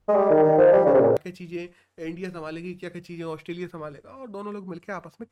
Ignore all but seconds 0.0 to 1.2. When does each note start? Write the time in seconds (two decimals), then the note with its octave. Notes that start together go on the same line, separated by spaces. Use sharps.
0.08 G#3
0.16 G3
0.30 D#3
0.43 D#3
0.58 F3
0.72 G3
0.86 C#3
0.94 C3
1.00 A#2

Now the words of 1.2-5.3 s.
क्या चीज़ें इंडिया संभालेगी क्या क्या चीज़ें ऑस्ट्रेलिया संभालेगा और दोनों लोग मिलकर आपस में